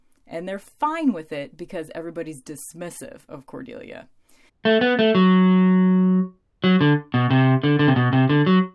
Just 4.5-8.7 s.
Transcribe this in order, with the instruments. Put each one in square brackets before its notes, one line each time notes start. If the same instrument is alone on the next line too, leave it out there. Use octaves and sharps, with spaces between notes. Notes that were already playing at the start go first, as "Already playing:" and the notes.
[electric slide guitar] A3
B3
A3
F#3
F#3
D3
B2
C3
D3
D3
C3
B2
C3
D3
F#3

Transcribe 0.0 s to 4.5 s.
And they're fine with it because everybody's dismissive of Cordelia.